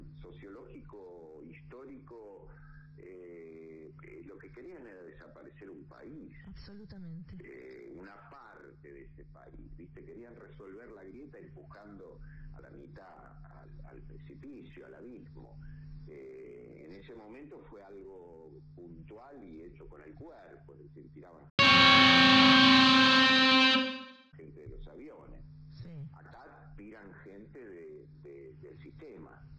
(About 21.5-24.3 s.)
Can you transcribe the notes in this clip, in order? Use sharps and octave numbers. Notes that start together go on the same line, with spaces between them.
C4 C#5